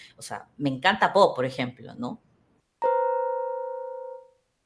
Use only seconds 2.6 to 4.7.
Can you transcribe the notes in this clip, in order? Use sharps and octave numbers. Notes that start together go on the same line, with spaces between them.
B4 C5 A#5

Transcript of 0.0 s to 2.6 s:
O sea, me encanta Poe, por ejemplo, ¿no?